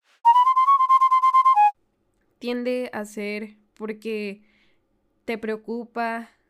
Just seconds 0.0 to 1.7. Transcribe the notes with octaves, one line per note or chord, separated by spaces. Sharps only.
A#5
B5
C6
C6
C#6
C6
C6
C6
C6
C6
C6
C6
G#5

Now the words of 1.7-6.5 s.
tiende a ser porque te preocupa